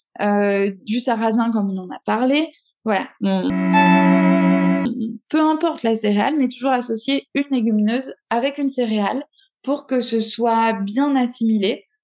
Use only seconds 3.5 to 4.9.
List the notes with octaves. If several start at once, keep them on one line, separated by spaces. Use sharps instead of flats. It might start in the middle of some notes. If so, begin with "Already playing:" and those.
Already playing: F#3 C#4 E4
A5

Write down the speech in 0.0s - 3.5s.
euh, du sarrasin comme on en a parlé. Voilà,